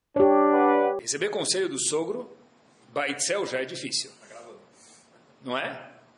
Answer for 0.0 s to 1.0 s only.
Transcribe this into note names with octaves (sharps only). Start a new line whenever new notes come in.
D4 G4 C#5
B4 D5 F#5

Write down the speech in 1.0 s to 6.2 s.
Receber conselho do sogro, Baitzel já é difícil. Não é?